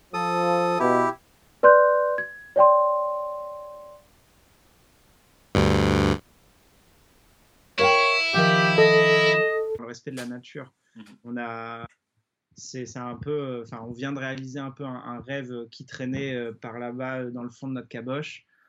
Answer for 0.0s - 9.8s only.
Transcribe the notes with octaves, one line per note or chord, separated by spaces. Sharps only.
F3 A4 D#6
B2 E4 G4
B4 D5 C6 F#6 G6
G#6
C#5 D5 G5 C6
D2 G2
E4 A#4 C#5 F5 G5
D#3 F3 G4 F5
A4 D#5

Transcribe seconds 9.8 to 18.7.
le respect de la nature. Mhm. On a, c'est un peu, enfin, on vient de réaliser un peu un, un rêve qui traînait par là-bas dans le fond de notre caboche.